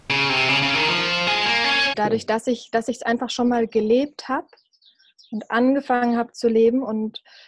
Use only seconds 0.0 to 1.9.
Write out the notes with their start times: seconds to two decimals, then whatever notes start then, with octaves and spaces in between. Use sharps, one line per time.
0.10 C#3
0.29 C3
0.49 C#3
0.62 C#3
0.75 D#3
0.88 F3
1.27 G#3
1.46 A#3
1.64 C#4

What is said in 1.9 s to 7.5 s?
dadurch, dass ich dass es einfach schon mal gelebt habe und angefangen habe zu leben und